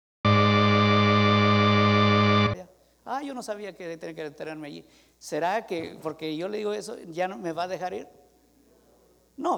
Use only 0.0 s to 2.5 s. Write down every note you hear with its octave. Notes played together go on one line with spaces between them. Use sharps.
G#2 D5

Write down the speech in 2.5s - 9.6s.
allá. Ah, yo no sabía que tenía que detenerme allí. ¿Será que porque yo le digo eso ya no me va a dejar ir? No,